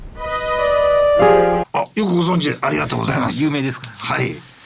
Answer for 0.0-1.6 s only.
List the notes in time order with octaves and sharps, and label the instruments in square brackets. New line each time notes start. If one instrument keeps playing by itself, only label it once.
[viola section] B4 D#5
[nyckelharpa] D5
[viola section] F3 G4 [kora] G#4 F5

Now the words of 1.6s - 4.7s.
あ、よくご存知ありがとうございます。有名ですから。はい。